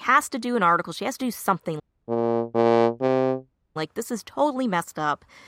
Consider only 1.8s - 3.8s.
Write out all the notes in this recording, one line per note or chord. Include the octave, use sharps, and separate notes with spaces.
A#2
A#2
C3